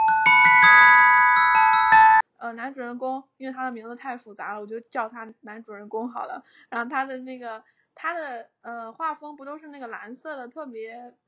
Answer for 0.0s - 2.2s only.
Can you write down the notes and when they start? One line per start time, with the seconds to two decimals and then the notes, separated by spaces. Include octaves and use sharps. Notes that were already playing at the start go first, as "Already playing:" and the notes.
Already playing: A5
0.08 F#6
0.26 B5 C#7
0.45 F#6 B6
0.63 D#6 G#6
0.81 B5
1.01 B5
1.18 F#6
1.36 E6
1.55 A5
1.73 E6
1.92 A5 A6